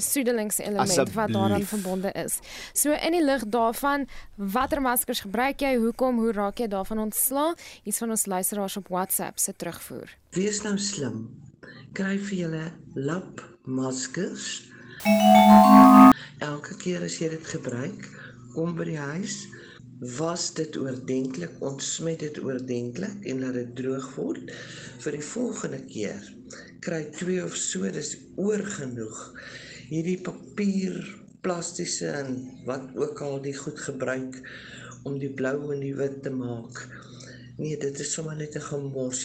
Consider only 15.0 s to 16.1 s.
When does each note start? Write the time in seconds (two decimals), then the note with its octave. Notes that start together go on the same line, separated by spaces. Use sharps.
15.05 G#3 E5
15.20 F#5
15.35 G#3 A5
15.50 C6
15.64 C4 C#6
15.84 D#6
15.94 C4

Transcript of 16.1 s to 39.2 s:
elke keer as jy dit gebruik, kom by die huis, was dit oordentlik, ontsmet dit oordentlik en laat dit droog word vir die volgende keer. Kry 2 of so, dis oorgenoeg. Hierdie papier, plastiese en wat ook al die goed gebruik om die blou en die wit te maak. Nee, dit is sommer net 'n gemors.